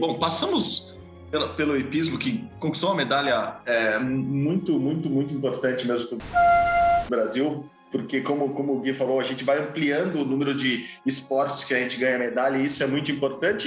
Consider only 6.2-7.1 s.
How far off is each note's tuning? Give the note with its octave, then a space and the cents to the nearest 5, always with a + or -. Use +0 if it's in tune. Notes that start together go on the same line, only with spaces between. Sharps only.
F5 -15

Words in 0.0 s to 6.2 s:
Bom, passamos pelo, pelo hipismo, que conquistou uma medalha é, muito, muito, muito importante mesmo para o